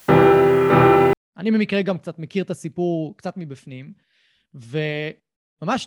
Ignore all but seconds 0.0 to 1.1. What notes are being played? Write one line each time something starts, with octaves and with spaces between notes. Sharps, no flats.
F2 C3 E3 G3
F2 C3 E3 G3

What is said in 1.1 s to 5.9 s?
אני במקרה גם קצת מכיר את הסיפור קצת מבפנים, וממש